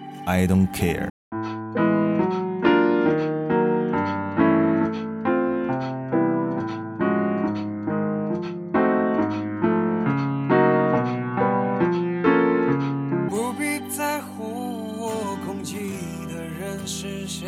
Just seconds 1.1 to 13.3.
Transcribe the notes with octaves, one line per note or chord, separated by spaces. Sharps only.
A2
E3 G#3 B3
F#3
A#3 D4 F4 A#4
D#3
F#3 A#3
G2
E3 A3 C#4 E4
A3
C4 F4
C3
E3 G3 B3 E4
A2
F3 G#3 C#4 F#4
G#2
D#3 G#3
F3
A3 C4 D#4 F#4
G#2
F3 A3
C#3
F#3 A#3 D#4 F#4
B2
G3 B3
F3
A#3 C#4 F4 A4
C#3
F3 G#3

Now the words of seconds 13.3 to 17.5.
不必在乎